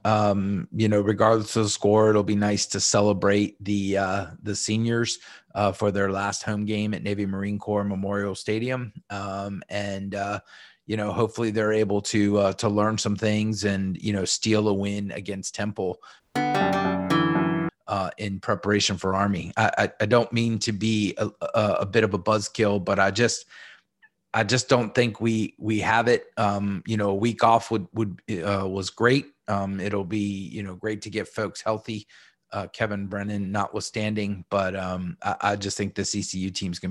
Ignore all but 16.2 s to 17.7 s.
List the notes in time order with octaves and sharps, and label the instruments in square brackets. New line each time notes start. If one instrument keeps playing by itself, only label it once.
[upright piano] D3 [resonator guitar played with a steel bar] B3
[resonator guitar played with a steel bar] G3
[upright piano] F#2
[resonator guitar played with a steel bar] G3
[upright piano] F#2
[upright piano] D3 [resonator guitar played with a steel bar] E3
[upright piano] F#2